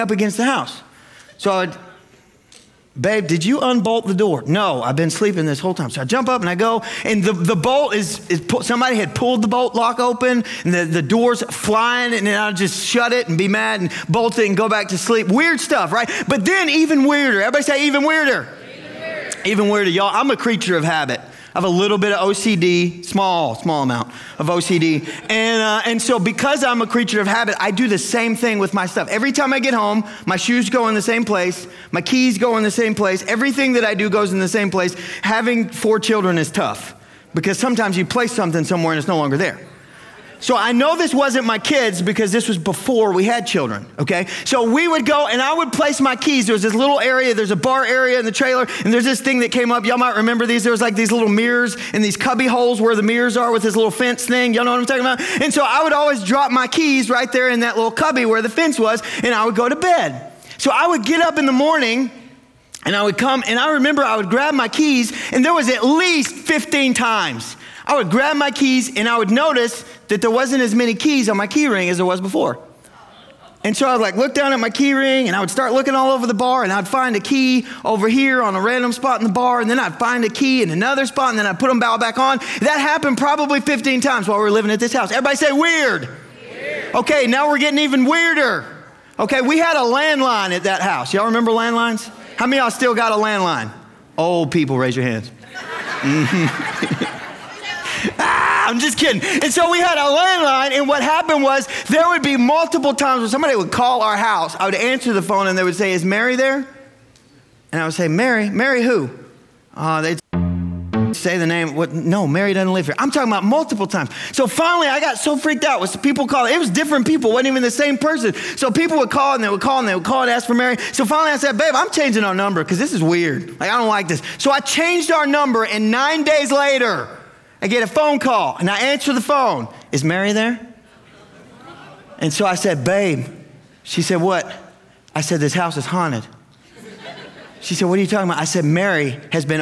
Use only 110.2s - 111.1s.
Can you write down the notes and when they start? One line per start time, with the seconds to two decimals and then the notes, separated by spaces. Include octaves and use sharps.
110.33 F2
110.93 A2